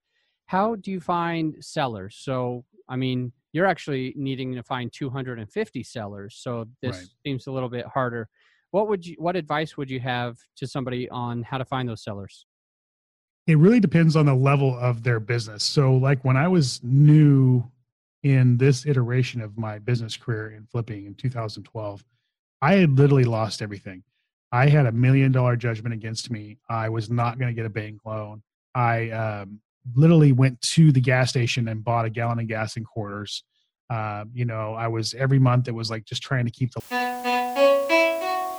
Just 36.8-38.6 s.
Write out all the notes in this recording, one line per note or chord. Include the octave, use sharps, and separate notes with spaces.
B3
B3
C#4
E4
F#4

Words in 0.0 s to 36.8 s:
How do you find sellers? So, I mean, you're actually needing to find 250 sellers, so this right. seems a little bit harder. What would you what advice would you have to somebody on how to find those sellers? It really depends on the level of their business. So, like when I was new in this iteration of my business career in flipping in 2012, I had literally lost everything. I had a million dollar judgment against me. I was not going to get a bank loan. I um, literally went to the gas station and bought a gallon of gas in quarters. Uh, you know, I was every month, it was like just trying to keep the